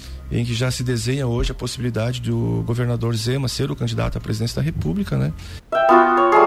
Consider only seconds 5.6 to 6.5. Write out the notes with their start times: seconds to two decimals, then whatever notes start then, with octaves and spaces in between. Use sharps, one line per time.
5.72 E5 G5
5.89 B3 F4 F#4
6.17 C#5
6.32 G3 A3 G#4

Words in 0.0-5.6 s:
em que já se desenha hoje a possibilidade do governador Zema ser o candidato à presidência da República, né?